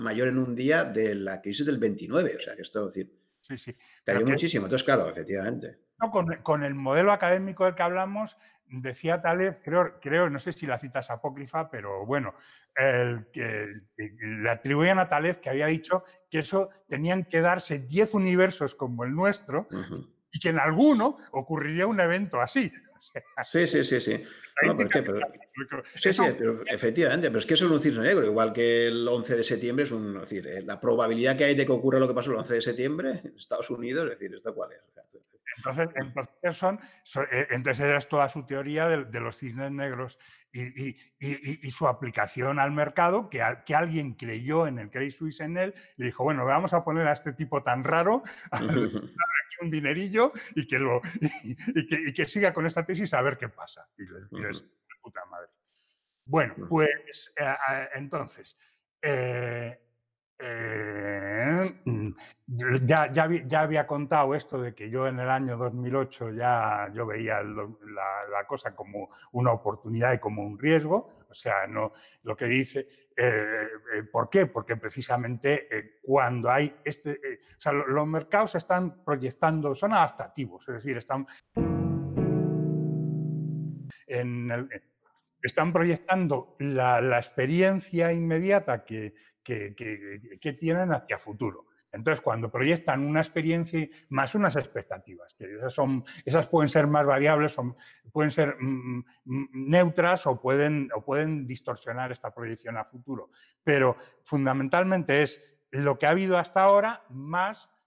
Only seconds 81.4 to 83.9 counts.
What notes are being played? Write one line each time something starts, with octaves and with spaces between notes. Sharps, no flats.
F#2 C#3 E3 A#3
C3 D#3 F#3 A3